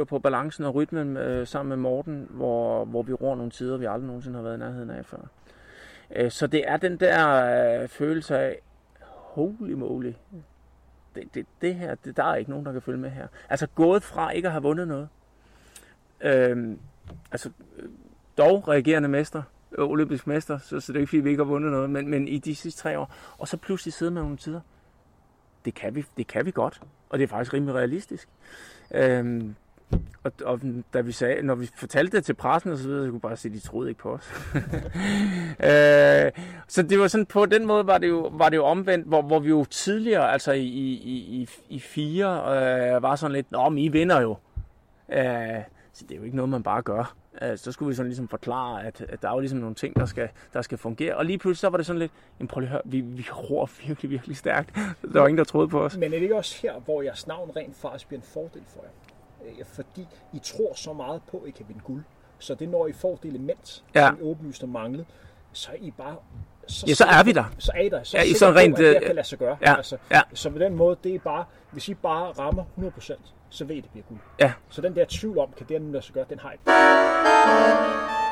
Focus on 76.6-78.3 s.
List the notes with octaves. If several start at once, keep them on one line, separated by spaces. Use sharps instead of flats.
C#4 E4 F#4 A#4 C#5 D5
E4
D#4 A4 D#5 F5 G#5 G6
A3 A#3 D4 C#5 D5
D#5
A5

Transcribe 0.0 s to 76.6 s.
på balancen og rytmen øh, sammen med Morten, hvor, hvor vi ror nogle tider, vi aldrig nogensinde har været i nærheden af før. Øh, så det er den der øh, følelse af, holy moly, det, det, det her, det, der er ikke nogen, der kan følge med her. Altså gået fra ikke at have vundet noget. Øhm, altså, øh, altså dog reagerende mester, Øh, olympisk mester, så, så det er ikke fordi, vi ikke har vundet noget, men, men i de sidste tre år, og så pludselig sidde med nogle tider, det kan vi, det kan vi godt, og det er faktisk rimelig realistisk. Øhm, og, og da vi sagde, når vi fortalte det til pressen og så videre, så kunne bare sige, at de troede ikke på os. øh, så det var sådan, på den måde var det jo, var det jo omvendt, hvor, hvor vi jo tidligere, altså i, i, i, i fire, øh, var sådan lidt, nå, men I vinder jo. Øh, så det er jo ikke noget, man bare gør. Øh, så skulle vi sådan ligesom forklare, at, at der er jo ligesom nogle ting, der skal, der skal fungere. Og lige pludselig så var det sådan lidt, jamen prøv lige at høre, vi, vi ror virkelig, virkelig stærkt. Der var ingen, der troede på os. Men er det ikke også her, hvor jeres navn rent faktisk bliver en fordel for jer? Øh, fordi I tror så meget på, at I kan vinde guld. Så det når I får det element, ja. som I åbenlyst har manglet, så er I bare så, ja, så er vi der. Så er I der. Så ja, I sådan rent, på, at det kan lade sig gøre. Ja, altså, ja. Så på den måde, det er bare, hvis I bare rammer 100%, så ved I, det bliver guld. Ja. Så den der tvivl om, kan det lade sig gøre, den har I